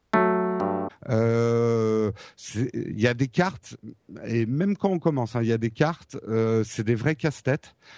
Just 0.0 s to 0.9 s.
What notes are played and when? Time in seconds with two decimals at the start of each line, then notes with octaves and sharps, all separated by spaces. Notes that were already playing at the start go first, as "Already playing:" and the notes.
0.13 F#3 A3
0.60 G2